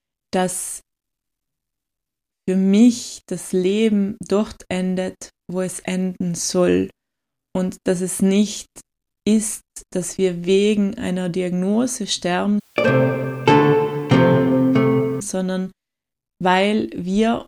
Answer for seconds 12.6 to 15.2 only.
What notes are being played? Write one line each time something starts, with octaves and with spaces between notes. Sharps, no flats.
D5
C3 A3 C5
D3 A3 A4
C3 F3 A3 C4
C3 A3